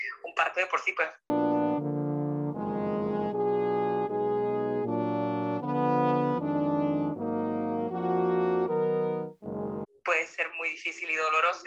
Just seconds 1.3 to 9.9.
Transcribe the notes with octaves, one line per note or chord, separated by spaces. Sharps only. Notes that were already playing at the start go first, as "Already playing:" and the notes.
Already playing: A#2 F3 B3 D4 F#4
D3 F3 A#3
F#1 F2 D#3 G#3
B2 F#3 D4 F4 G#4
B1 B2 G#3 D#4 G#4
A#2 F#3 D4
D3 F3 B3
F2 D#3 G#3 D4
G#1 G#2 F#3 A#3 D#4
F2 F3 A#3 D4 F#4
D#3 F#3 B3 D#4 A#4
F#1 F#2 D#3 G#3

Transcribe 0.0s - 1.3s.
Un parto de por sí pues,